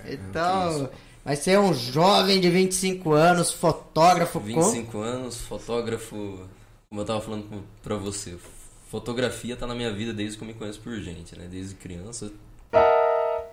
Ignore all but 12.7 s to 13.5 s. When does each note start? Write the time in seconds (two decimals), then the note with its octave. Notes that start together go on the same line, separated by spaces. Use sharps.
12.73 A#4 D#5 E5 F#5 A5 A#5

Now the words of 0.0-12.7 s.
É, então. Mas você é um jovem de 25 anos, fotógrafo. com- 25 anos, fotógrafo. Como eu tava falando pra você, fotografia tá na minha vida desde que eu me conheço por gente, né? Desde criança.